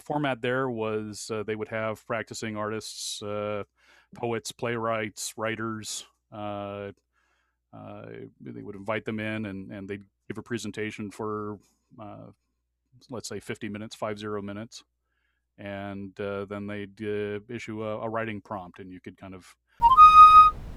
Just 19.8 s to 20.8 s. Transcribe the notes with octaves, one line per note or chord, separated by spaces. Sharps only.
A#5
C6
D#6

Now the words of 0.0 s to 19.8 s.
format there was uh, they would have practicing artists, uh, poets, playwrights, writers. Uh, uh, they would invite them in, and and they'd give a presentation for uh, let's say 50 minutes, five zero minutes, and then they'd issue a, a, writing prompt, and you could kind of